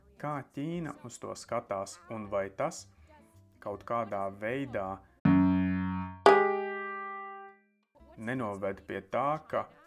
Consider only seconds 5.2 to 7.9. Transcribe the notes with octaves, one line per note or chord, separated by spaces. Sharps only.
F#2
G#3 G4 G#4